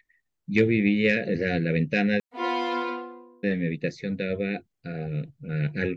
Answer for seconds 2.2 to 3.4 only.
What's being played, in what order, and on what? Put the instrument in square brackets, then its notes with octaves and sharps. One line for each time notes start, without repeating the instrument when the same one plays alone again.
[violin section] B3 F4 C5